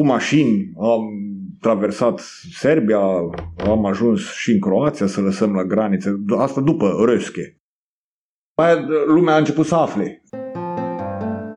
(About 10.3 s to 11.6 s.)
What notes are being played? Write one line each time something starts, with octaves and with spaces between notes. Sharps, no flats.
C4
F3
C4
G2
A3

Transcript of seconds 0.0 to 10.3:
mașini, am traversat Serbia, am ajuns și în Croația să lăsăm la granițe, asta după Rösche. Aia lumea a început să afle